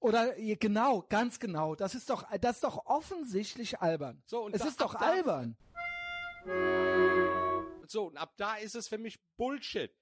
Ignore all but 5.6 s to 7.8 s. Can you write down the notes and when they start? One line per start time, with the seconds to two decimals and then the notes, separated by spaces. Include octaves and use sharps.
5.77 F5
6.48 F#2 F#3 E4 G#4 C#5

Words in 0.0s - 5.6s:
Oder genau, ganz genau. Das ist doch, das ist doch offensichtlich albern. So, und es da- ist doch da- albern.